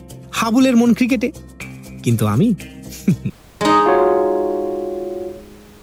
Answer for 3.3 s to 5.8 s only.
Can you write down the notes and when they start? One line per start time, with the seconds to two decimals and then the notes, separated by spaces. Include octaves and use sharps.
3.61 G#3 D#4
3.86 F4 F#4 C#5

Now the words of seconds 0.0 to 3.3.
হাবুলের মন ক্রিকেটে কিন্তু আমি,